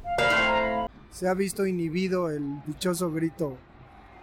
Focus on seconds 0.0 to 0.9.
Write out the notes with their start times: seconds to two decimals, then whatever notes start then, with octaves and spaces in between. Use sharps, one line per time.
0.04 F5
0.18 A#3 F5 B5
0.30 A2 A3 C4
0.47 A#5
0.62 B5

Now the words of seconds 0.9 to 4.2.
se ha visto inhibido el dichoso grito.